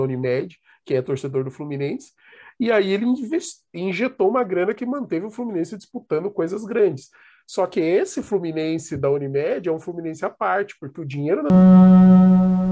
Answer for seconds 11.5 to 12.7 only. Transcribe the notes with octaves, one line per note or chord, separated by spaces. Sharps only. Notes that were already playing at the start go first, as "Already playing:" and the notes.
Already playing: F#3